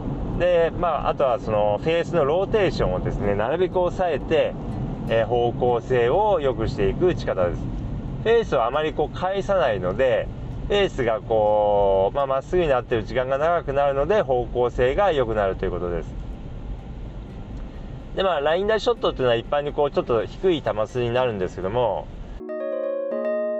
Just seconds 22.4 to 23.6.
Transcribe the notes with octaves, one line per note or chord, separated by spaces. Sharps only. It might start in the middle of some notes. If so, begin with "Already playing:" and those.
Already playing: A#3 D#4 F#4
D#5
C#5
C5
C#5
A#3 F4 G#4 D#5
D#5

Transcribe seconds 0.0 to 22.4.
で、まあ、あとはそのフェースのローテーションをですねなるべく抑えて、えー、方向性を良くしていく打ち方ですフェースをあまりこう返さないのでフェースがこう、まあ、まっすぐになってる時間が長くなるので方向性が良くなるということです。でまあライン出しショットっていうのは一般にこうちょっと低い球筋になるんですけども